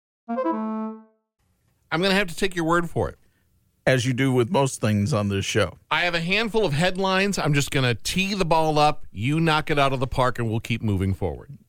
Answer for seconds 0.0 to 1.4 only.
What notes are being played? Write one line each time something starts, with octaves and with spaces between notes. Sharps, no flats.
A#3
C5
E4
A3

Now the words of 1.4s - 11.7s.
I'm going to have to take your word for it. as you do with most things on this show. I have a handful of headlines. I'm just going to tee the ball up. You knock it out of the park, and we'll keep moving forward.